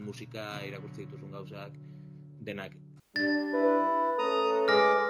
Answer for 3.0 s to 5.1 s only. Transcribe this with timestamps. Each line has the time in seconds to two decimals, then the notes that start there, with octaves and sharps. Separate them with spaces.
3.16 G3 D4 A6
3.53 E4 B4
4.19 A3 C#4 A4 A#5 D#6
4.68 G#3 G#4 D6 F6 A#6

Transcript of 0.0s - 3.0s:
musika, irakurtzen dituzun gauzak, denak